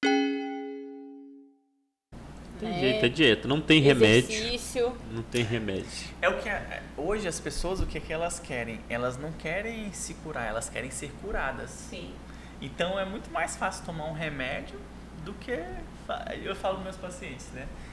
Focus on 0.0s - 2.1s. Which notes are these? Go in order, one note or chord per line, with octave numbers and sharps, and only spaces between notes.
C#4 G#4 G5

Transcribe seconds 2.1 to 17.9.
Tem né? jeito, é dieta. Não tem remédio. Exercício. Não tem remédio. É o que a- hoje as pessoas o que, é que elas querem? Elas não querem se curar, elas querem ser curadas. Sim. Então é muito mais fácil tomar um remédio do que eu falo para meus pacientes, né?